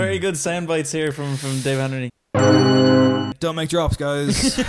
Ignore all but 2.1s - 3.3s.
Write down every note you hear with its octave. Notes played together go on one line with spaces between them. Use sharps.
G#2 C3 F#6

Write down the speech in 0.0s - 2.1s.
very good sound bites here from, from Dave Henry.